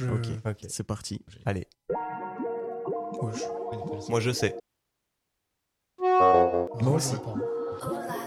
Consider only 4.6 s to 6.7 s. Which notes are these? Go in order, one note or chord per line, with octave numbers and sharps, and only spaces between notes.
F#4
F#2
F2
F2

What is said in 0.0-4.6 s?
Je... Ok, Ok. c'est parti. Allez, Ouais, je- moi je sais.